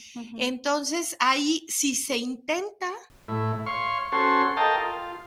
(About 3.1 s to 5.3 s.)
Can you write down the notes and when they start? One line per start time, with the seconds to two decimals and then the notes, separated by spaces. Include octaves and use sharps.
3.28 A2 E4
3.66 C#5 F5 C6 C#6
4.12 C#4 F#4 A4 C5 C#5 C6
4.57 A4 A#4 D#5 F5 G5 A5
4.78 F4